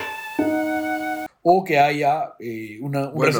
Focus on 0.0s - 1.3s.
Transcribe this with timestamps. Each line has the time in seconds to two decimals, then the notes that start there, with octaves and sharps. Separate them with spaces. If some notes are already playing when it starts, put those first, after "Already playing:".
Already playing: A5
0.39 D#4 F#5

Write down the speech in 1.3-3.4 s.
o que haya eh, una, un Bueno.